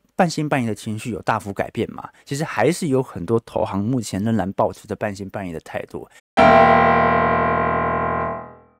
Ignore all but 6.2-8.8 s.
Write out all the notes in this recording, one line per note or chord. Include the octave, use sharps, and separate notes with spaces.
E1 A#3 E5 G5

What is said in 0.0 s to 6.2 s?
半信半疑的情绪有大幅改变吗？其实还是有很多投行目前仍然保持着半信半疑的态度。